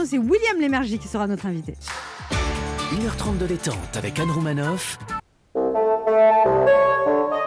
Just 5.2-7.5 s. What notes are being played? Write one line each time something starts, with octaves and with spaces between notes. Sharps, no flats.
C2
A3
A3
A5
C2
C#5
D3
D#5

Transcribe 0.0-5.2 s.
C'est William Lémergie qui sera notre invité. 1h30 de détente avec Anne Romanoff,